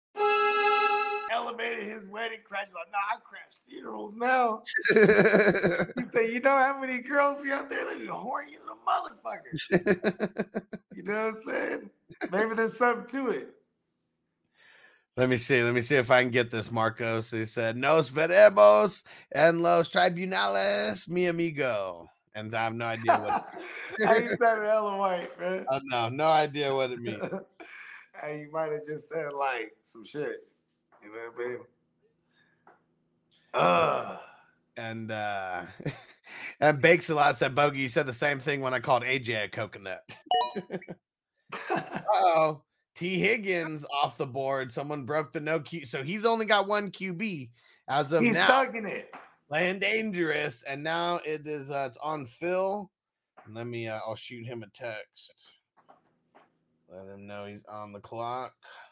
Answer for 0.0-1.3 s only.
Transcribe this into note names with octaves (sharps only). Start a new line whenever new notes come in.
G#4 E6